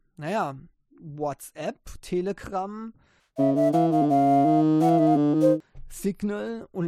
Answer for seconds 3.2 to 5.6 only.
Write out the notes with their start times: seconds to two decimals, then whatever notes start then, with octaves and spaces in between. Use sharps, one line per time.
3.38 C#3 E5
3.56 D3 E5
3.73 E3 F5
3.91 D#3 F5
4.02 D3
4.10 C#3 F5
4.45 D#3
4.81 E3 F#5
4.89 F5
4.99 D#3 E5
5.07 F5
5.16 D3
5.34 D#3
5.42 C5